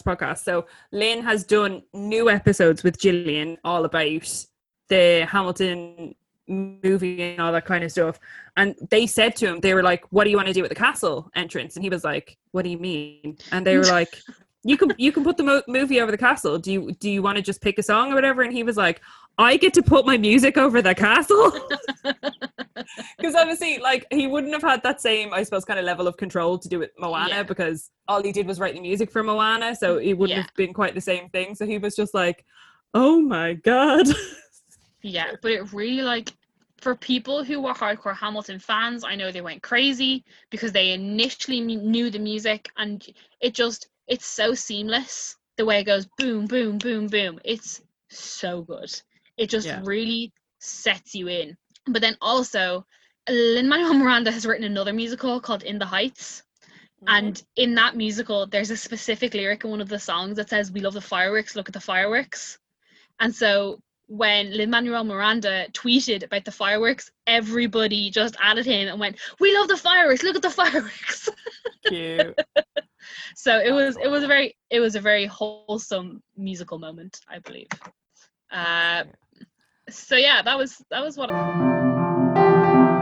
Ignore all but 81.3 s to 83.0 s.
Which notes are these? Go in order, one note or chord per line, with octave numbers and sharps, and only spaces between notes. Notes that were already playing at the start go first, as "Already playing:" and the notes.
Already playing: F3 D5
F3
C3
C3
F3
C3
F3 G4
F3
G4
C3